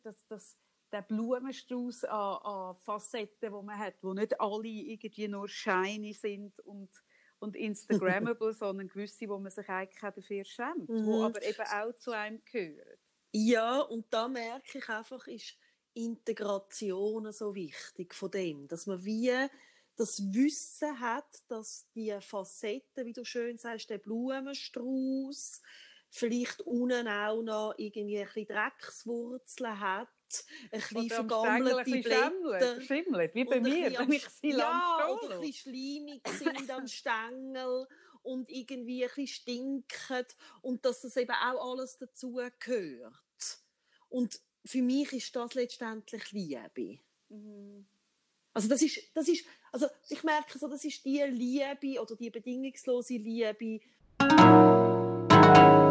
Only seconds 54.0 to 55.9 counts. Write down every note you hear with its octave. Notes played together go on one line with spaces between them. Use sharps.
C#4
D#4
A#2 F#3 C#4 E4
G#2 D#3 F#3 E4
F#4
C#4 E4